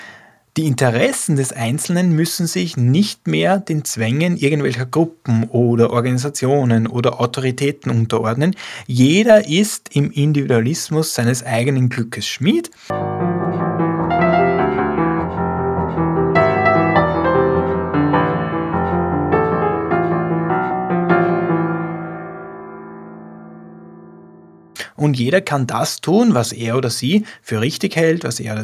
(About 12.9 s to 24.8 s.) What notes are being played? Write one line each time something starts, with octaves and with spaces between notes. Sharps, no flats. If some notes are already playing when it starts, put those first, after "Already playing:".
Already playing: G#1 D5
G#1
F3
A1
A1
E3
E1
F5
F3 E5
F5
C3
D2
D2
E3
F1
F1
C3
E1
E3
C3
G#1 E5
G#1
E5
E3
E1 D5
E3
C5
C3
F1
F1
D3
A1 B4
A1
E3
F1
F3
D3
A1 A4
A1
G#4
E3
A1 F4
A1
E3
B1
B1
F3
A1 F4
A1
E3